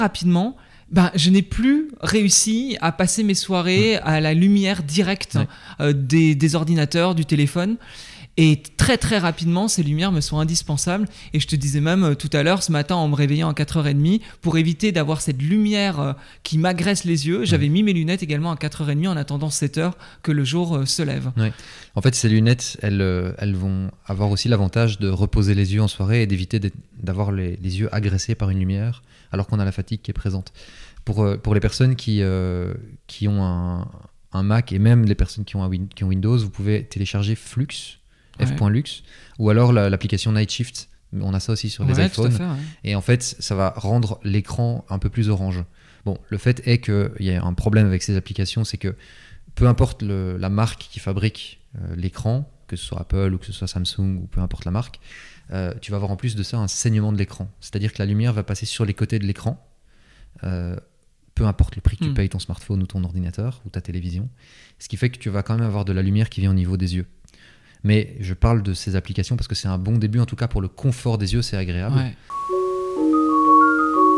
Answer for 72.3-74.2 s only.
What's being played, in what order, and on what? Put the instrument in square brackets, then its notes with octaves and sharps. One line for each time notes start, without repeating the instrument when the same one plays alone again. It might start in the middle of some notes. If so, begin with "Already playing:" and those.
Already playing: [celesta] C#6
F#4 C#5
D#4 A#4 C#5
D#6
C#6
D#4 A#4 C#5 C#6
F6
D#6
D#4 F#4 C#5 C#6